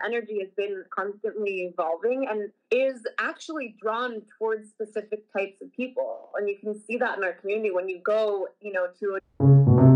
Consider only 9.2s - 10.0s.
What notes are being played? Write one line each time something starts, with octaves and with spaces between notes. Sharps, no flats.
C#3
B2
C3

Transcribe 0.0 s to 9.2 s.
energy has been constantly evolving and is actually drawn towards specific types of people. And you can see that in our community when you go, you know, to a